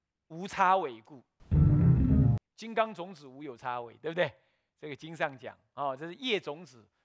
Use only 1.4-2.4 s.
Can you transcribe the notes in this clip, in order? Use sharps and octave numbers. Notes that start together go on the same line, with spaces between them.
F#1 D#2 D3 E3
G2 B2 D3
C3 E3
E1 C2 B3 C4
D#2 C#3 G#3 C4
A#2